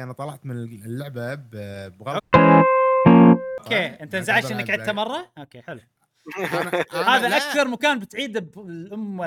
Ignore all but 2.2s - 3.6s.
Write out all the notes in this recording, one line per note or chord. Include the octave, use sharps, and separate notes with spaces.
E3 G#3 C#4 C5
F3 A#3 C#4